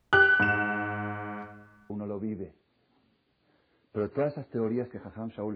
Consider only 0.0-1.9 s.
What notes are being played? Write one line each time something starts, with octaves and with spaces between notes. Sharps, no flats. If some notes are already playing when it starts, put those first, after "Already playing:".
G4 F#6
G#2 E7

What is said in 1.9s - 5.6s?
uno lo vive. Pero todas esas teorías que Jajam Shaul